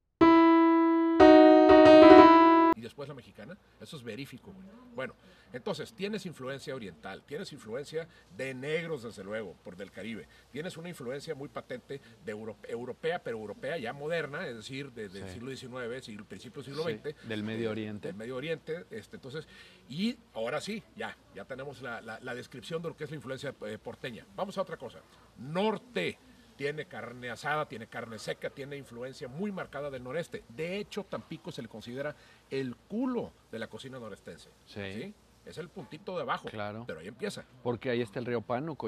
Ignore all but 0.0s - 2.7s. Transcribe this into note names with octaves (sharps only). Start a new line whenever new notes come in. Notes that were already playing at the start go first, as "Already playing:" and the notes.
E4
D#4 F#4
D#4 F#4
D#4
E4
F#4
E4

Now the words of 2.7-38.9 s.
y después la mexicana? Eso es verífico, Bueno, entonces, tienes influencia oriental, tienes influencia de negros, desde luego, por del Caribe. Tienes una influencia muy patente de europea, pero europea ya moderna, es decir, desde el siglo XIX, siglo, principio del siglo XX. Del Medio Oriente. Del Medio Oriente, este, entonces, y ahora sí, ya, ya tenemos la, la descripción de lo que es la influencia eh, porteña. Vamos a otra cosa. Norte tiene carne asada, tiene carne seca, tiene influencia muy marcada del noreste. De hecho, Tampico se le considera el culo de la cocina norestense. Sí. Es el puntito de abajo. Claro. Pero ahí empieza. Porque ahí está el río Pánuco